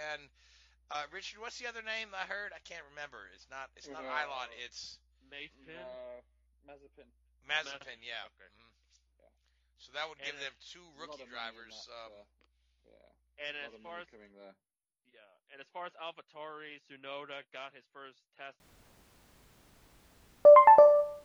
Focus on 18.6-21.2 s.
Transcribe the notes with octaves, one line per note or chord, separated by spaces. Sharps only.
D5
C6
A5
D5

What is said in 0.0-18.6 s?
and uh, Richard. What's the other name I heard? I can't remember. It's not. It's not Uh, Ilon. It's Mazepin. Uh, Mazepin. Mazepin. Yeah. Okay. Mhm. Yeah. So that would give And, uh, them two rookie of money in drivers. that, um, yeah. and as far as coming there. Yeah, and as far as AlphaTauri, Tsunoda got his first test